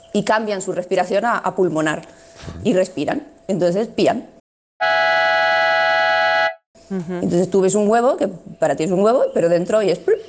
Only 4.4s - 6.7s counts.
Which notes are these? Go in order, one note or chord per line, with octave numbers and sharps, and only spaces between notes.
E5 F#5 G#5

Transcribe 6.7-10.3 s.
Entonces tú ves un huevo, que para ti es un huevo, pero dentro y es...